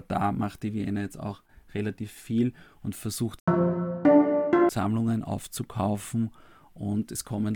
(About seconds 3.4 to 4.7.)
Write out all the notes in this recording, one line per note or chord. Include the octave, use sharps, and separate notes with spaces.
F3
D4
F4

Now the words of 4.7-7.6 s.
Sammlungen aufzukaufen und es kommen